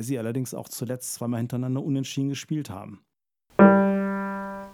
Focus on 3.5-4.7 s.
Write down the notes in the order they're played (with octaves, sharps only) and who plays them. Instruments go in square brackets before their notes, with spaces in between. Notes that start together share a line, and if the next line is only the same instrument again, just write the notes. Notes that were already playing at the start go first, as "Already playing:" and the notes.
[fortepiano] G3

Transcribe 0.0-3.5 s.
sie allerdings auch zuletzt zweimal hintereinander Unentschieden gespielt haben.